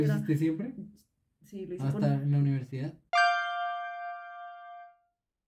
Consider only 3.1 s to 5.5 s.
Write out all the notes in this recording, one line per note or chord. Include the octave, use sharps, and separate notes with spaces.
F5 D6 G6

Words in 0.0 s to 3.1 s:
"Mira, hiciste siempre? sí, lo hice por... ¿Hasta en la universidad?